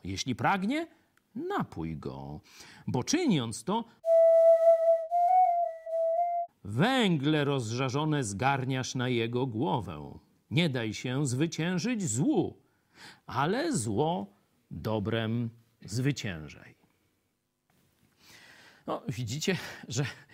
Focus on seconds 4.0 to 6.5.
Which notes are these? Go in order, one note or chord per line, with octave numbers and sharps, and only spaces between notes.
E5
F5
F#5
F5
E5
E5
F5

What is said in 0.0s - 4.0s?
Jeśli pragnie, napój go. Bo czyniąc to,